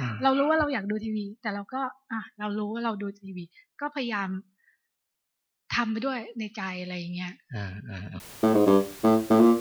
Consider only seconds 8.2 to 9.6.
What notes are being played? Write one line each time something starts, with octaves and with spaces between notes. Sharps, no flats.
A2
G#2
G2
A2
A2
A#2